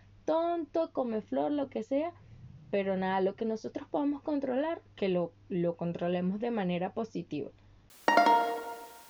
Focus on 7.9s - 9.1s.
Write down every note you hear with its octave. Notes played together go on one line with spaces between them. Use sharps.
A#5
F5
A#4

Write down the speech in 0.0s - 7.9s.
tonto, come flor, lo que sea. Pero nada, lo que nosotros podemos controlar, que lo, lo controlemos de manera positiva.